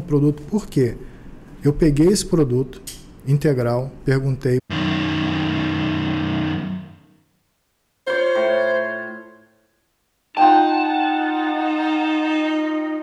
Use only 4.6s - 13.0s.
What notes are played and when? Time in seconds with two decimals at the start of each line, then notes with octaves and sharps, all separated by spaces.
4.70 F#2 D#3
8.07 F4 C5 C#5
8.35 A2
10.37 D#4 F4 F#5 G5 A5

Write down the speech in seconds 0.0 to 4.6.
produto. Por quê? Eu peguei esse produto integral, perguntei